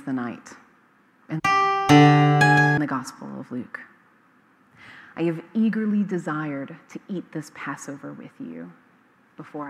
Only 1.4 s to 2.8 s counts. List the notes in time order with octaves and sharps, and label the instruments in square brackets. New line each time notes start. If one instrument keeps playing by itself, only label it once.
[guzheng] G4
D3
G#5
G#5